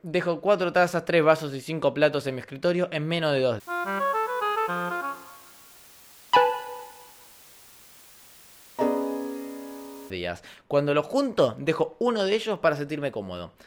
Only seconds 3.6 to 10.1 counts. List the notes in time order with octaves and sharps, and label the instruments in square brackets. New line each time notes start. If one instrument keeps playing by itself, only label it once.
[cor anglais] F4
G3
C#5
A4
B4
G#4
A4
F3
F4
C#4
[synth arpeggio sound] B4 G#5 A5 B5
[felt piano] B3 C#4 G#4 D5 D#5 A#5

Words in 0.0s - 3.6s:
Dejo cuatro tazas, tres vasos y cinco platos en mi escritorio en menos de dos